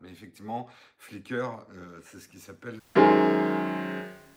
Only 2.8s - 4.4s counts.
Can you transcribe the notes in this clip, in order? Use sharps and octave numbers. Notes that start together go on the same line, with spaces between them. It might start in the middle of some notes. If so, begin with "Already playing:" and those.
F#2 D#3 G#3 C5 G#5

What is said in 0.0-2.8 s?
Mais effectivement, Flickr, euh, c'est ce qui s'appelle